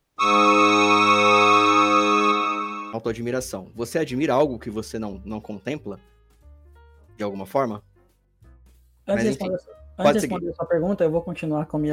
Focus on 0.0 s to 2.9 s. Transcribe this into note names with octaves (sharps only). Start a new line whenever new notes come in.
G#2 C#6 D#6 E6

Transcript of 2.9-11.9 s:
autoadmiração. Você admira algo que você não, não contempla? De alguma forma? Antes, Mas, enfim, responder, antes de responder a sua pergunta, eu vou continuar com a minha